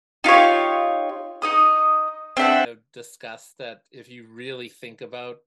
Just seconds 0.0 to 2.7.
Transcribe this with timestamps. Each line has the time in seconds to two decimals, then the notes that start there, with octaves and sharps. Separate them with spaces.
0.24 D#4 F4 G4 C#5
1.42 D#4 D#5 D#6
2.37 C4 D4 E5 F#5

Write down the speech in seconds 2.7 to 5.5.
of disgust that if you really think about